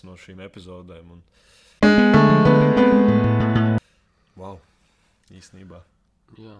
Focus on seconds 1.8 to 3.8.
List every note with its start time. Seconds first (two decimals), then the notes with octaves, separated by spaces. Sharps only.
1.83 G#3 D4
1.98 B3
2.13 D3 A3
2.29 F3
2.45 D3 B3
2.61 G#3
2.76 B3 C4
2.92 G#3
3.08 A2
3.24 A2
3.40 A2
3.55 A2